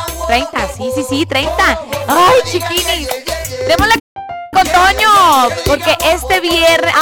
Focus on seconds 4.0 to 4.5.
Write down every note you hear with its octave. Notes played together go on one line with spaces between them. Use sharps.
G5
F5